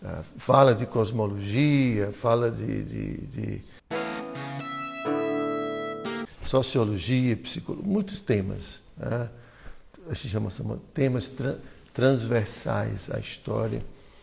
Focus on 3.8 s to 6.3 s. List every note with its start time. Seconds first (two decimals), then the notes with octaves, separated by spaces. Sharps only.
3.91 E3 A3 B3 C#4 F5
4.35 C#3
4.60 E5
5.05 A2 D3 B3
6.05 A#3 G4